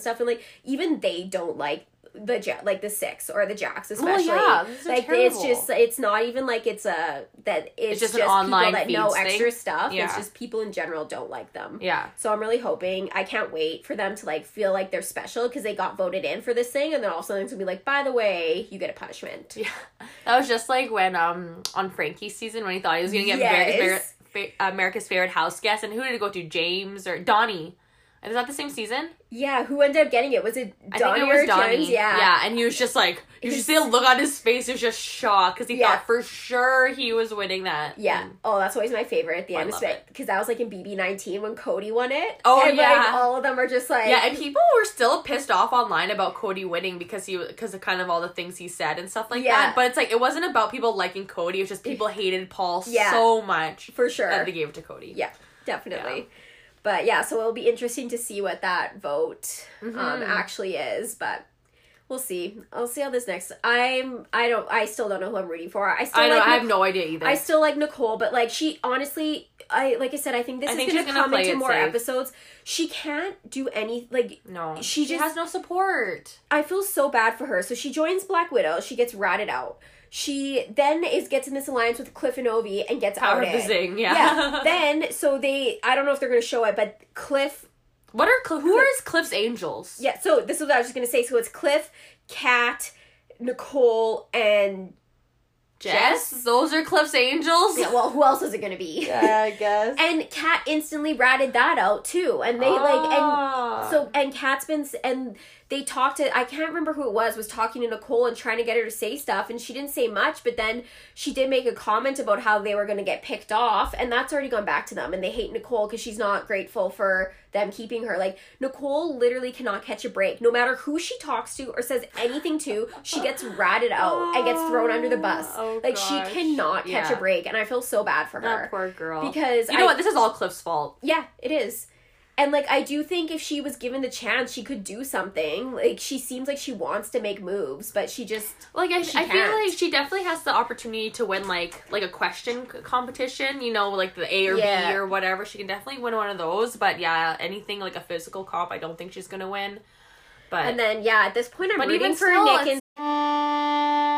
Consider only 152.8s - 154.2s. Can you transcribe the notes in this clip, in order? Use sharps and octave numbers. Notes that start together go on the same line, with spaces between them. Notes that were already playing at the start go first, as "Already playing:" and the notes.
D4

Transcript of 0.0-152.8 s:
stuff, and like even they don't like the ja- like the six or the jacks especially yeah, these are like it's just it's not even like it's a that it's, just just, an online people that know thing? extra stuff Yeah. it's just people in general don't like them yeah. so I'm really hoping I can't wait for them to like feel like they're special because they got voted in for this thing, and then all of a sudden it's gonna be like, by the way, you get a punishment. Yeah, that was just like when um on Frankie's season when he thought he was gonna get Yes. fa- America's Favorite House Guest, and who did it go to? James or Donny? And is that the same season? Yeah, who ended up getting it? Was it I think it was or Donny. James? Yeah. yeah, and he was just like, you should see the look on his face. He was just shocked because he Yeah. thought for sure he was winning that. Yeah. And- Oh, that's always my favorite at the oh, I end, because that was like in BB nineteen when Cody won it. Oh, and, Like, yeah. all of them are just like yeah, and people were still pissed off online about Cody winning because he because of kind of all the things he said and stuff like Yeah. that. But it's like it wasn't about people liking Cody. It was just people hated Paul Yeah. so much for sure. that they gave it to Cody. Yeah, definitely. But yeah, so it'll be interesting to see what that vote um, Mhm. actually is. But we'll see. I'll see how this next. I'm. I don't. I still don't know who I'm rooting for. I still I know. like. I have Nic- no idea either. I still like Nicole, but like she honestly, I like I said, I think this I is think gonna gonna come into more safe. episodes. She can't do any like. no, she she just- has no support. I feel so bad for her. So she joins Black Widow. She gets ratted out. She then is gets in this alliance with Cliff and Ovi and gets out. Power of the Zing. Yeah. yeah. Then so they I don't know if they're gonna show it, but Cliff what are Cl- who is Cliff's angels? Yeah, so this is what I was just gonna say. So it's Cliff, Kat, Nicole, and Jess. Those are Cliff's angels. yeah, well, who else is it gonna be? Yeah, I guess. And Kat instantly ratted that out too, and they like and Ah. so and Kat's been and they talked to I can't remember who it was was talking to Nicole and trying to get her to say stuff, and she didn't say much, but then she did make a comment about how they were gonna get picked off, and that's already gone back to them, and they hate Nicole because she's not grateful for them keeping her. Like Nicole literally cannot catch a break, no matter who she talks to or says anything to, she gets ratted out and gets thrown under the bus. Oh, like gosh. she cannot catch Yeah. a break, and I feel so bad for her that poor girl. because you know what? This is all Cliff's fault. yeah, it is. And like I do think if she was given the chance, she could do something. Like she seems like she wants to make moves, but she just Like I, I feel can't. like she definitely has the opportunity to win like like a question competition, you know, like the A or Yeah. B or whatever. She can definitely win one of those. But yeah, anything like a physical comp, I don't think she's gonna win. But and then yeah, at this point I'm But rooting even for still, Nick and